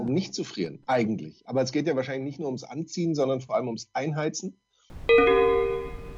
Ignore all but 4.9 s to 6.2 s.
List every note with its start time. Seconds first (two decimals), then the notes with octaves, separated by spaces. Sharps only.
5.09 A#4
5.18 C#4
5.27 G4